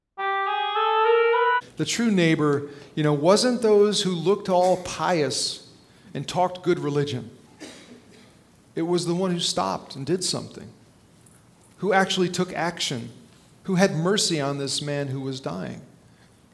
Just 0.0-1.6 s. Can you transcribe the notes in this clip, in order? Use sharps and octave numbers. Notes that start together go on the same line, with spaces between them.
G4
G#4
A4
A#4
B4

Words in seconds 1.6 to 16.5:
the true neighbor, you know, wasn't those who looked all pious and talked good religion. It was the one who stopped and did something who actually took action, who had mercy on this man who was dying.